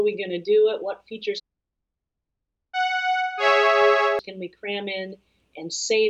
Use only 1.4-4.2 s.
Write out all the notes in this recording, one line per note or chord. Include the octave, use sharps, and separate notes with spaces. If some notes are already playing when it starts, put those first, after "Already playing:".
F#5
G#4 C#5 E5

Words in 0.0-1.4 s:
we going to do it? What features